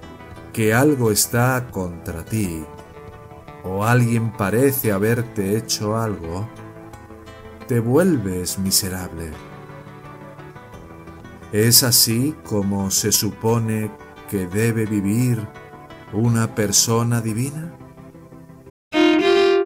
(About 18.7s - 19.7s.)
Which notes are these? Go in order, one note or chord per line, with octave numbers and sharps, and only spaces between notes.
D#4 F4
F4 G4